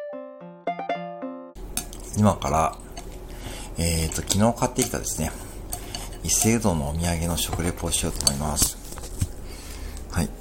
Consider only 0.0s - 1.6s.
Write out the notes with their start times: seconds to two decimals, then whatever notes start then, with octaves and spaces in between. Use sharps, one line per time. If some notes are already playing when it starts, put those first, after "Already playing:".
Already playing: D5
0.13 C4
0.41 F3
0.67 F3 F5
0.79 G5
0.89 D5 F5
0.95 F3
1.22 C4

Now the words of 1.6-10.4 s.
今から、えーと、昨日買ってきたですね、伊勢うどんのお土産の食レポをしようと思います。はい。